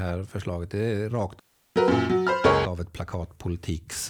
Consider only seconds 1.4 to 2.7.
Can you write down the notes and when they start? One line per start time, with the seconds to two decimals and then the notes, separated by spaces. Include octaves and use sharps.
1.76 F#3 A#4 B4
1.88 F#2 A#2
2.10 F#3
2.27 C5 B5 F6
2.44 F#1 C#2 G#4 A#4 C#5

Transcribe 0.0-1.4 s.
här förslaget. Det är rakt